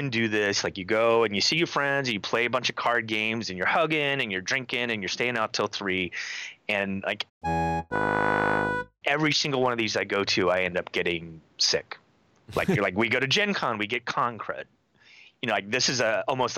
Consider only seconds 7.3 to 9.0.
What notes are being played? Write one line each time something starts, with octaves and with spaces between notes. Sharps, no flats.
E2 G#5
G#1 B4